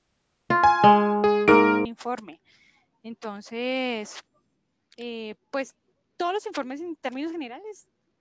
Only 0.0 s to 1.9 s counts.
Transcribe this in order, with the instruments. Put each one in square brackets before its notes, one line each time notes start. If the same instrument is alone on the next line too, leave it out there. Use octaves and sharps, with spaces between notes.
[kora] F4
[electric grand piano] G#5
[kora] G#3
[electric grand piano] G#4
[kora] G#2 A#3 [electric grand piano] A#4 D7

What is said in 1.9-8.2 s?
informe. Entonces, eh, pues todos los informes en términos generales